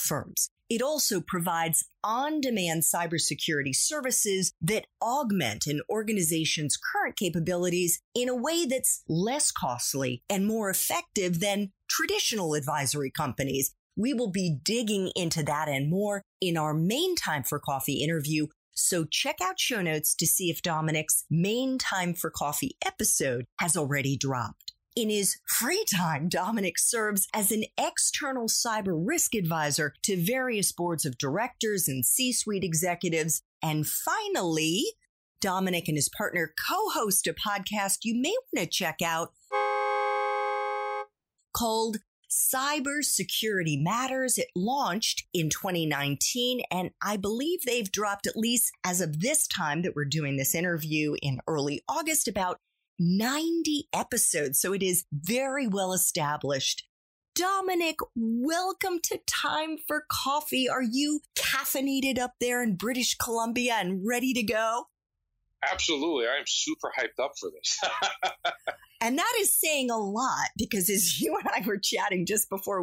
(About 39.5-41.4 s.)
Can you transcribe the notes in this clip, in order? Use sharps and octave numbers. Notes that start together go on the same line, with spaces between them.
G#4 C5 C#6